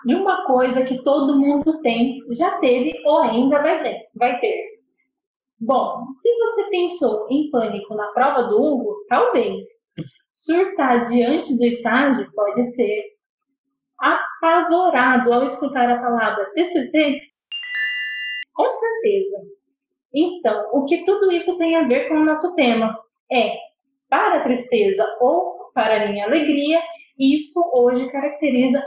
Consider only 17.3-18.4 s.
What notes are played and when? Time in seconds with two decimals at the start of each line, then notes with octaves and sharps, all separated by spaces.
17.52 F7
17.63 B6
17.75 A6